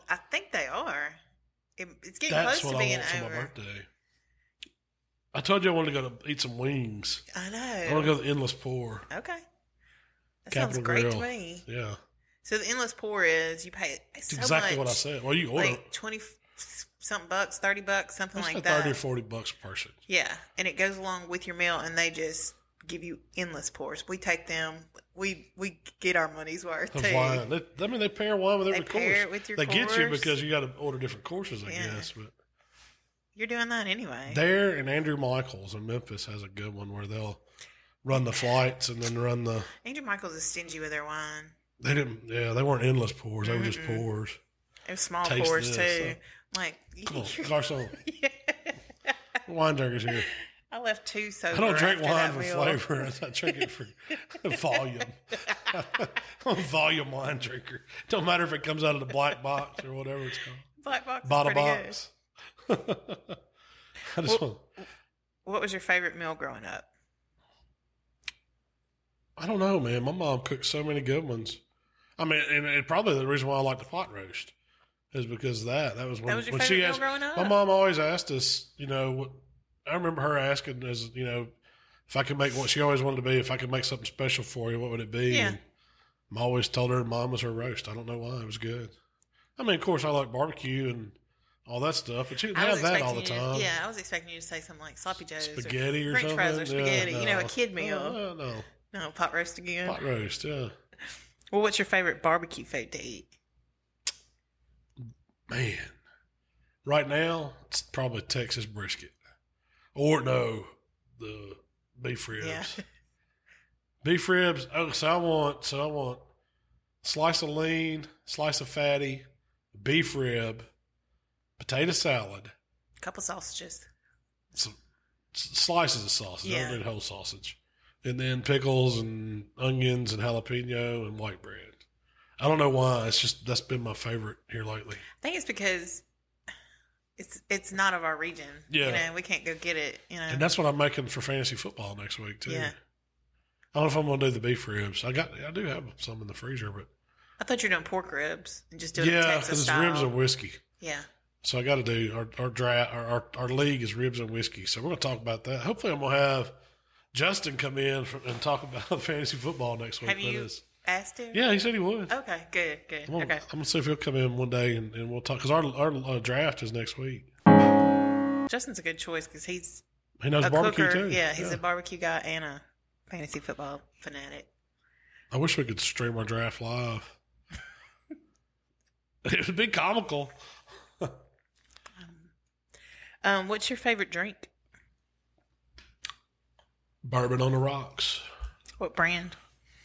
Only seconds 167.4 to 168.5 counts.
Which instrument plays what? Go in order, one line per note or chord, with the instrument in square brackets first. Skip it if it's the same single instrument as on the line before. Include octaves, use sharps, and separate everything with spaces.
[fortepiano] G#2 [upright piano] C#4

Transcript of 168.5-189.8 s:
Justin's a good choice because he's He knows a barbecue cooker. too. Yeah, he's a barbecue guy and a fantasy football fanatic. I wish we could stream our draft live. it would be comical. Um, what's your favorite drink? Bourbon on the rocks. What brand?